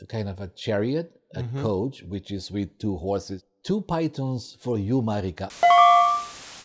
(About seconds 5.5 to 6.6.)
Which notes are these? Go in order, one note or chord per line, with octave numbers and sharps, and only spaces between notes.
F5
C#6
D6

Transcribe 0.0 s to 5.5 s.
kind of a chariot, a mm-hmm. coach, which is with two horses. Two pythons for you, Marika,